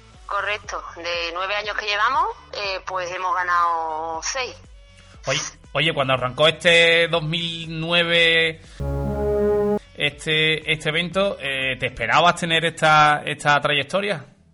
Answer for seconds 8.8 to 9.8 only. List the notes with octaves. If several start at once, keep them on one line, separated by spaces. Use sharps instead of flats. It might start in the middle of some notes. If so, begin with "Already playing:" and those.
Already playing: C#2 C#3
G#3